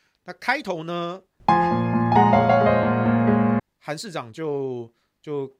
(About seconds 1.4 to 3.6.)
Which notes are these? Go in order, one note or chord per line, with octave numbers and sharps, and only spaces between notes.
F3 G#5 C6
A#2
A#2
G#5
G#3 F#5 A#5
C#5 F5
G#3
C#5 F5
G#3
C5 D#5
A#2
A#2
G#3